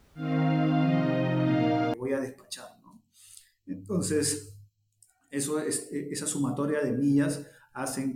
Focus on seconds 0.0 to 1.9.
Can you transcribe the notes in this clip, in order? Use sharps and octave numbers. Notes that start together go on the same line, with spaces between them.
D#3 C4 D#4 F5
C3 F3 D#4 D#5
A#2 A#3 D#4 F5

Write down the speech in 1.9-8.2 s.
voy a despachar. ¿no? Entonces, eso es, e, esa sumatoria de millas hacen